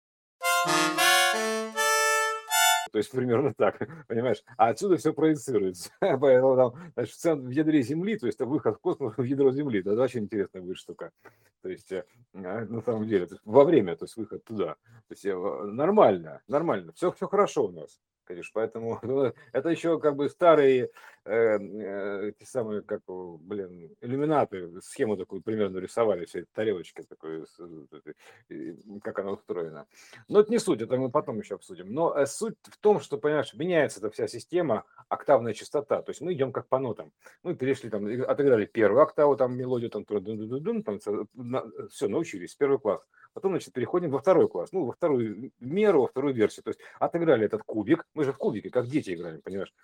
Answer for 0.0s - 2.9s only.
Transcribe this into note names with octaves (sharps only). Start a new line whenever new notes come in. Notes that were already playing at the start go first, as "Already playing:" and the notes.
C5 F5
D#3 F3
F4 C#5 F#5
A3
A4 D5
F5 F#5 A5